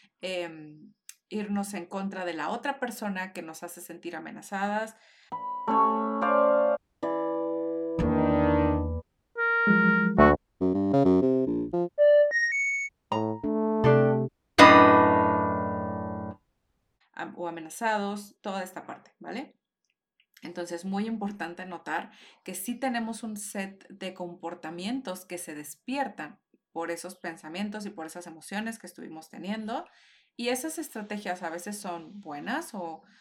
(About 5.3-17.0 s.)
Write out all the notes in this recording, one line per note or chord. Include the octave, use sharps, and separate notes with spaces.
B5
A3 C#4 C#5
C#4 C5 D5 F5
E3 D5
E2 D#3 A#3 D4
A#4
F3 F#3 G#3
D2 A3 F#4
F#2
G2
C#3
F#2
C3
A#1
F3
D5
A#6
C#7
A2 A#5
A3 D4
C3 D4 G4 A4
F#2 A2 D4 B4 D#5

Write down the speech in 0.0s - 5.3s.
em, irnos en contra de la otra persona que nos hace sentir amenazadas